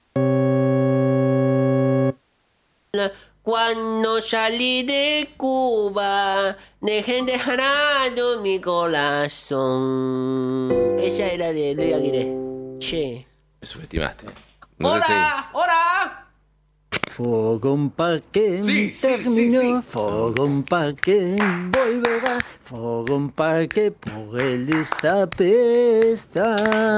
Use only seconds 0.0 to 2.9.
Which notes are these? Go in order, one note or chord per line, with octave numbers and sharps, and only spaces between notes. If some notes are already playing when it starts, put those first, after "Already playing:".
C3 C#5